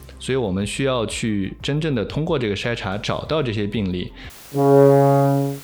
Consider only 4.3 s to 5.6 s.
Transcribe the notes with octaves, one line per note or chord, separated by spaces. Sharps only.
C#3